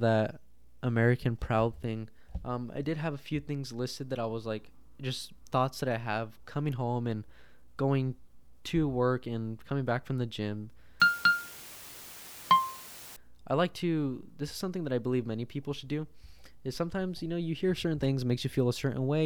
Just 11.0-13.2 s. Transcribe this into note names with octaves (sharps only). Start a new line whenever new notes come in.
F6
F6
C6